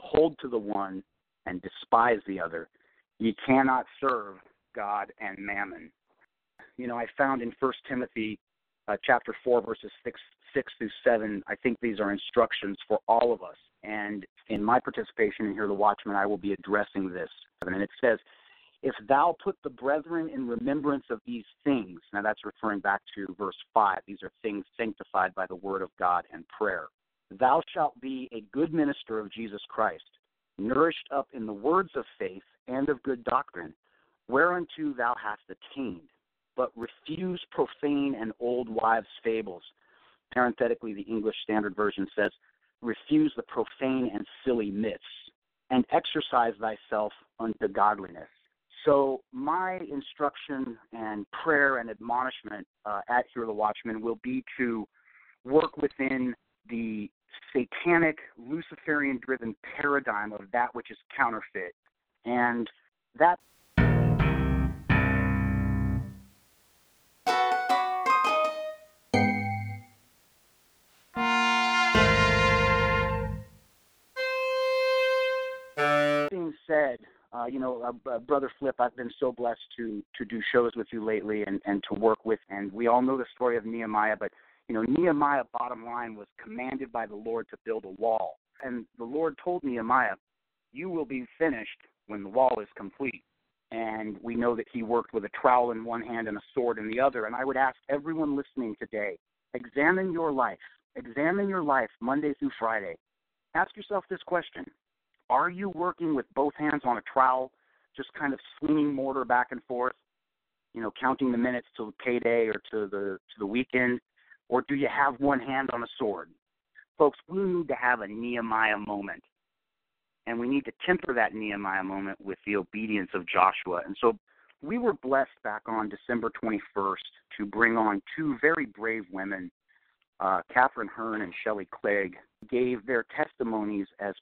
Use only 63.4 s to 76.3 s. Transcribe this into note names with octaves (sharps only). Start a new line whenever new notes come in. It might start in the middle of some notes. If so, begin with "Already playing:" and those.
D#1 A#1
F#1 C2 C3 D#3
C2 G2 B2
F#4 A4 B4 F#5
F#5
F#4 C#5 B5 D6
C5 D#6
D#4 G#4 D#5
D#5
G#2 B3 G5 C7 C#7
A#3 F4 F#5 A#5
A1 D#2 G#2 A3 A#4 C5 A5
C5
D3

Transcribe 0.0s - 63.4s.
hold to the one and despise the other. Ye cannot serve God and mammon. You know, I found in First Timothy uh, chapter four, verses six, six through seven. I think these are instructions for all of us. And in my participation in Hear the Watchmen, I will be addressing this. And it says, If thou put the brethren in remembrance of these things, now that's referring back to verse 5, these are things sanctified by the word of God and prayer. Thou shalt be a good minister of Jesus Christ, nourished up in the words of faith and of good doctrine, whereunto thou hast attained, but refuse profane and old wives' fables. Parenthetically, the English Standard Version says, refuse the profane and silly myths, and exercise thyself unto godliness. So, my instruction and prayer and admonishment uh, at Hear the Watchmen will be to work within the satanic, Luciferian driven paradigm of that which is counterfeit. And that